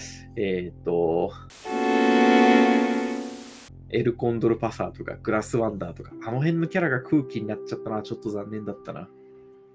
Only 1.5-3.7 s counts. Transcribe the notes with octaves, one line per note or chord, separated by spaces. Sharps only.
A#3 B3 C#4 F4 F#4 A4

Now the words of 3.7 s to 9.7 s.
エルコンドルパサーとか、グラスワンダーとか、あの辺のキャラが空気になっちゃったな、ちょっと残念だったな。